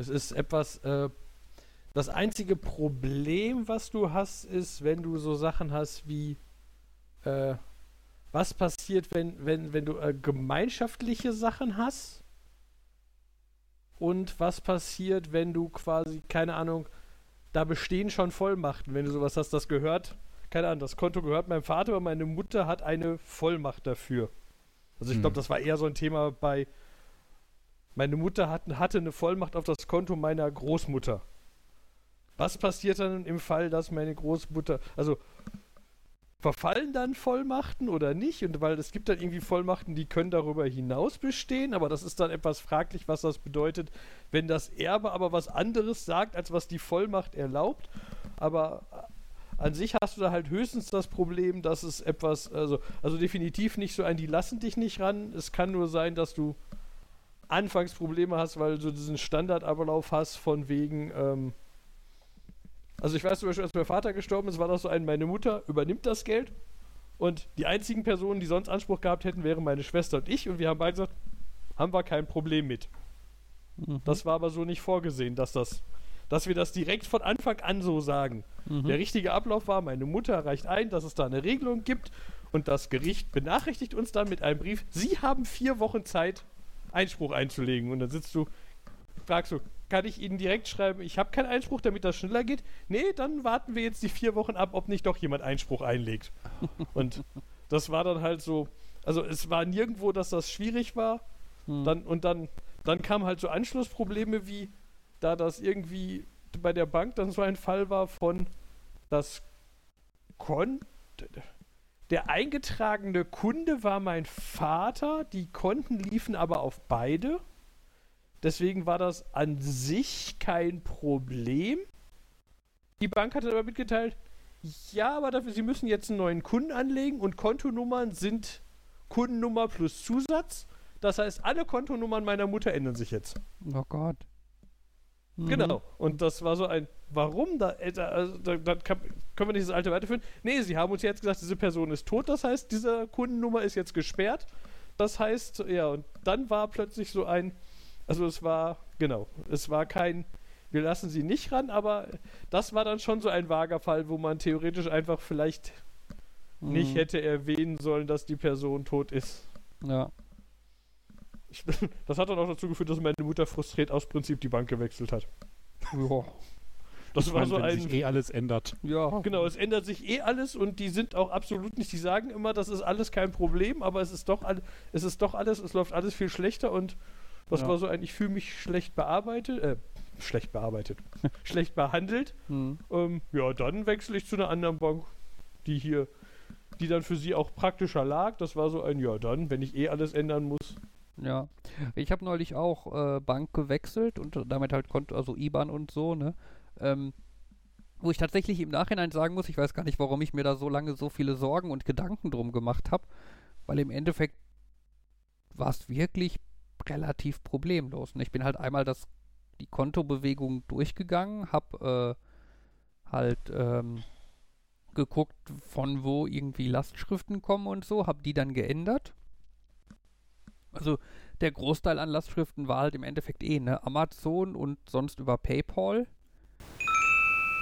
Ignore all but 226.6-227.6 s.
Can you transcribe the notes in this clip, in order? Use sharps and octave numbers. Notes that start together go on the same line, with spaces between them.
D#7
E6
D7
E7